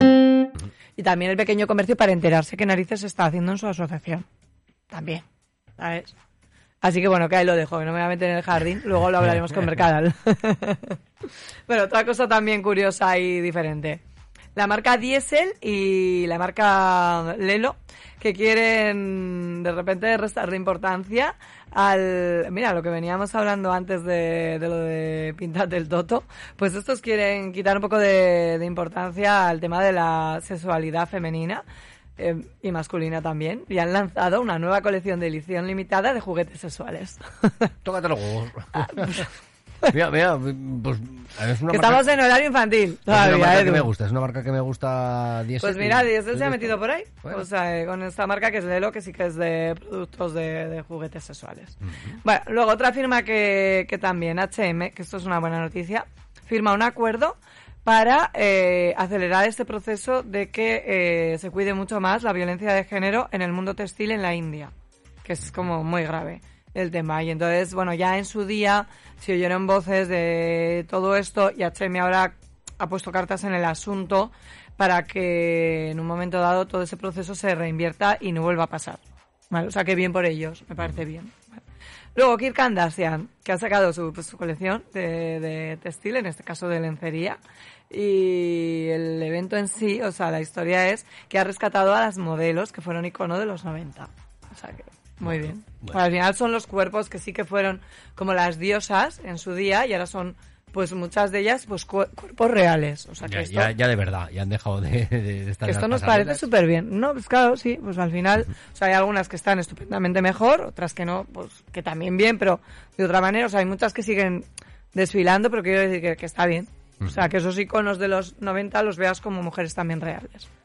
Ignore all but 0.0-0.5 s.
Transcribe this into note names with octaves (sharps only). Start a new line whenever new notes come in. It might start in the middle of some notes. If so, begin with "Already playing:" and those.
C4